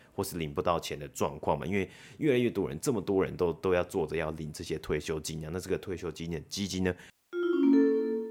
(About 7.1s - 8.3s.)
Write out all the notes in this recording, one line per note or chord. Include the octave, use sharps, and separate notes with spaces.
F4
E4
C#4
A#3
A4